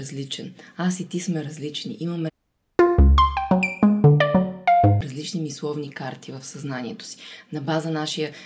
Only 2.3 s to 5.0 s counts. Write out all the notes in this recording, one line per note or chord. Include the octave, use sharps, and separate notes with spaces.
F4
C#2
C6
G5
F#3
D7
G#3
D3
D5
F#3
F5
G#2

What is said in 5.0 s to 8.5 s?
различни мисловни карти в съзнанието си. На база нашия